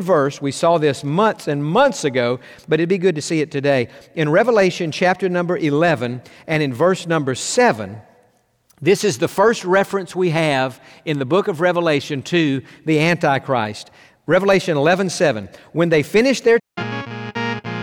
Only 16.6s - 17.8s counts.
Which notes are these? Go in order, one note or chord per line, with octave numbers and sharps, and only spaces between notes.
A#2 F3 G#3 F4
C#4
A#2 G#3
A#2 G#3 A#3 A#4
A#2 F3 G#3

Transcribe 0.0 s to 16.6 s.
verse. We saw this months and months ago, but it'd be good to see it today. In Revelation chapter number 11 and in verse number 7, this is the first reference we have in the book of Revelation to the Antichrist. Revelation 11 7. When they finished their